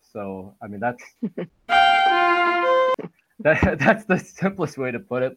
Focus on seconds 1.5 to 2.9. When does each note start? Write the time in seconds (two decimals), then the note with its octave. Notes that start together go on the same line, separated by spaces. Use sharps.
1.70 F5 G5
2.09 F4
2.63 C5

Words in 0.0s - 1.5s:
So, I mean, that's